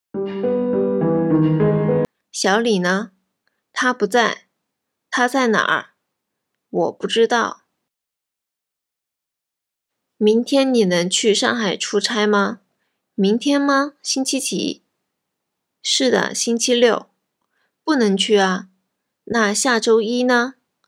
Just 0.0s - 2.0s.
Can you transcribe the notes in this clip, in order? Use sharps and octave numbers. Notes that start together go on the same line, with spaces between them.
G3
B3
G3
E3
D#3
G#3
B3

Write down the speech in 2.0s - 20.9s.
小李呢？他不在。他在哪儿？我不知道。明天你能去上海出差吗？明天吗？星期几？是的，星期六。不能去啊。那下周一呢？